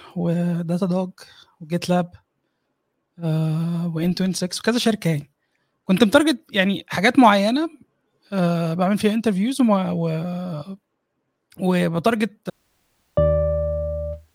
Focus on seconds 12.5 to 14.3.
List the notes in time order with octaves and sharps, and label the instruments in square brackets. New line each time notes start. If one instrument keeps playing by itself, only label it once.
[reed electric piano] D#2 D5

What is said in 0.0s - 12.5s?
و Datadog و GitLab وان تو 6 وكذا شركة يعني. كنت مت target يعني حاجات معينة آه، بعمل فيها interviews و وب target